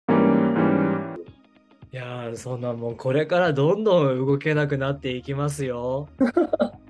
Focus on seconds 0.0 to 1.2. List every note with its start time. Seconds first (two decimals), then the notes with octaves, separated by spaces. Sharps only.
0.08 G#2 E3 G3 A#3 C#4
0.55 G#2 E3 G3 C#4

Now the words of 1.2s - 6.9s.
いやーそんなもんこれからどんどん動けなくなっていきますよ。